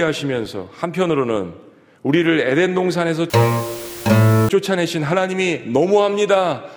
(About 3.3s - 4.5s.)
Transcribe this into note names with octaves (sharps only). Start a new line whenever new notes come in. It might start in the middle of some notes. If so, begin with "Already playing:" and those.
A#2
A#2
A2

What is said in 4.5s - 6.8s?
쫓아내신 하나님이 너무합니다.